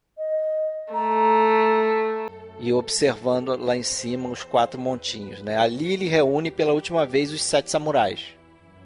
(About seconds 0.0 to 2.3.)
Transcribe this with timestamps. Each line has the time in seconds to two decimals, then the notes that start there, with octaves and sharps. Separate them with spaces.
0.18 D#5
0.94 A3 A#5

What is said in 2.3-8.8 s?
e observando lá em cima os quatro montinhos. Né? Ali ele reúne pela última vez os sete samurais.